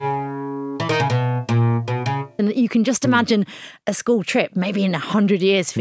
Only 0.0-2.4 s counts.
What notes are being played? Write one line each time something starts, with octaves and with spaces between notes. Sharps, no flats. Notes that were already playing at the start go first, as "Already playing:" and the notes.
Already playing: C#3
E3
D#3
C#3
B2
A#2
B2
C#3